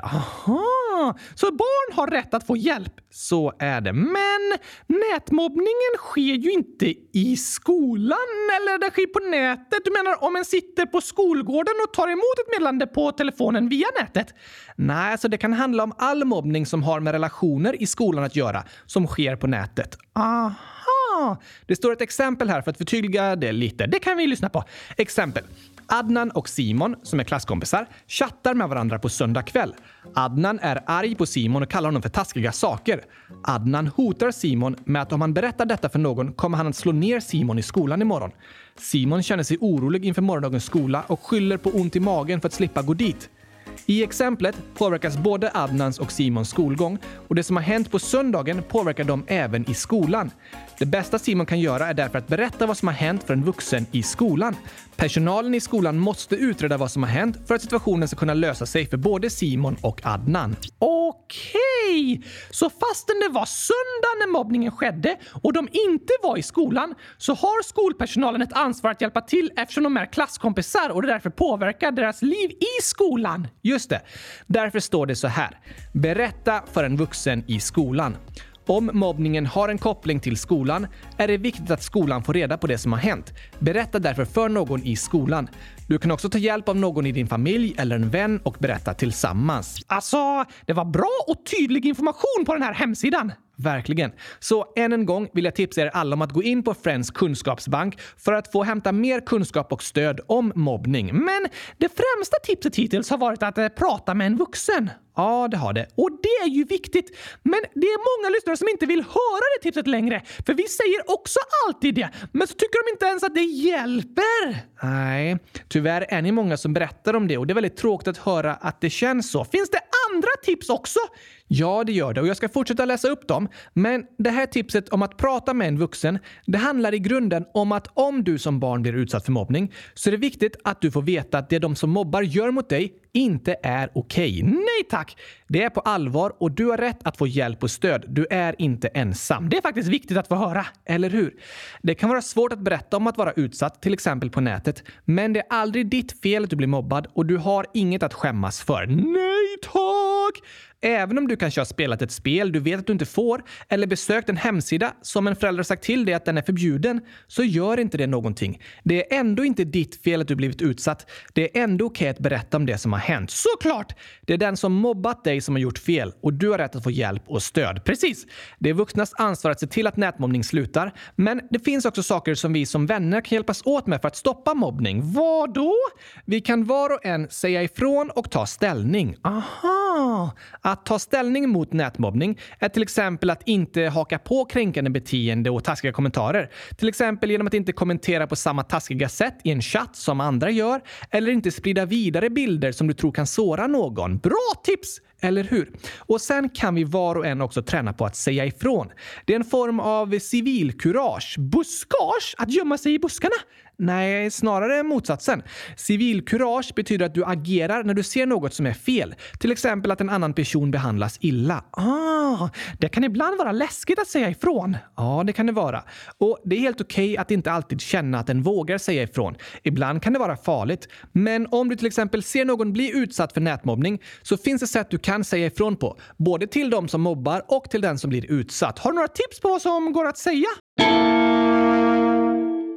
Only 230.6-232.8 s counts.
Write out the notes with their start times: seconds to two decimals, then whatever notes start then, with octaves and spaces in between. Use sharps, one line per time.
230.80 A#3 E4 A4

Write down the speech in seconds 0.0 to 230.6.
Aha! Så barn har rätt att få hjälp. Så är det. Men nätmobbningen sker ju inte i skolan, eller den sker på nätet. Du menar om en sitter på skolgården och tar emot ett meddelande på telefonen via nätet? Nej, så det kan handla om all mobbning som har med relationer i skolan att göra, som sker på nätet. Aha! Det står ett exempel här för att förtydliga det lite. Det kan vi lyssna på. Exempel. Adnan och Simon, som är klasskompisar, chattar med varandra på söndag kväll. Adnan är arg på Simon och kallar honom för taskiga saker. Adnan hotar Simon med att om han berättar detta för någon kommer han att slå ner Simon i skolan imorgon. Simon känner sig orolig inför morgondagens skola och skyller på ont i magen för att slippa gå dit. I exemplet påverkas både Adnans och Simons skolgång och det som har hänt på söndagen påverkar dem även i skolan. Det bästa Simon kan göra är därför att berätta vad som har hänt för en vuxen i skolan. Personalen i skolan måste utreda vad som har hänt för att situationen ska kunna lösa sig för både Simon och Adnan. Okej! Okay. Så fastän det var söndag när mobbningen skedde och de inte var i skolan så har skolpersonalen ett ansvar att hjälpa till eftersom de är klasskompisar och det därför påverkar deras liv i skolan. Just det. Därför står det så här. Berätta för en vuxen i skolan. Om mobbningen har en koppling till skolan är det viktigt att skolan får reda på det som har hänt. Berätta därför för någon i skolan. Du kan också ta hjälp av någon i din familj eller en vän och berätta tillsammans. Alltså, det var bra och tydlig information på den här hemsidan. Verkligen. Så än en gång vill jag tipsa er alla om att gå in på Friends kunskapsbank för att få hämta mer kunskap och stöd om mobbning. Men det främsta tipset hittills har varit att eh, prata med en vuxen. Ja, det har det. Och det är ju viktigt. Men det är många lyssnare som inte vill höra det tipset längre. För vi säger också alltid det. Men så tycker de inte ens att det hjälper. Nej, tyvärr är ni många som berättar om det och det är väldigt tråkigt att höra att det känns så. Finns det andra tips också? Ja, det gör det och jag ska fortsätta läsa upp dem. Men det här tipset om att prata med en vuxen, det handlar i grunden om att om du som barn blir utsatt för mobbning så är det viktigt att du får veta att det de som mobbar gör mot dig inte är okej. Okay. Nej tack! Det är på allvar och du har rätt att få hjälp och stöd. Du är inte ensam. Det är faktiskt viktigt att få höra, eller hur? Det kan vara svårt att berätta om att vara utsatt, till exempel på nätet, men det är aldrig ditt fel att du blir mobbad och du har inget att skämmas för. Nej tack! Även om du kanske har spelat ett spel du vet att du inte får eller besökt en hemsida som en förälder sagt till dig att den är förbjuden så gör inte det någonting. Det är ändå inte ditt fel att du blivit utsatt. Det är ändå okej okay att berätta om det som har hänt. Såklart! Det är den som mobbat dig som har gjort fel och du har rätt att få hjälp och stöd. Precis! Det är vuxnas ansvar att se till att nätmobbning slutar. Men det finns också saker som vi som vänner kan hjälpas åt med för att stoppa mobbning. Vad då? Vi kan var och en säga ifrån och ta ställning. Aha! Att ta ställning mot nätmobbning är till exempel att inte haka på kränkande beteende och taskiga kommentarer. Till exempel genom att inte kommentera på samma taskiga sätt i en chatt som andra gör eller inte sprida vidare bilder som du tror kan såra någon. Bra tips! Eller hur? Och sen kan vi var och en också träna på att säga ifrån. Det är en form av civilkurage. Buskage? Att gömma sig i buskarna? Nej, snarare motsatsen. Civilkurage betyder att du agerar när du ser något som är fel. Till exempel att en annan person behandlas illa. Ah, det kan ibland vara läskigt att säga ifrån. Ja, det kan det vara. Och det är helt okej okay att inte alltid känna att den vågar säga ifrån. Ibland kan det vara farligt. Men om du till exempel ser någon bli utsatt för nätmobbning så finns det sätt du kan säga ifrån på. Både till de som mobbar och till den som blir utsatt. Har du några tips på vad som går att säga?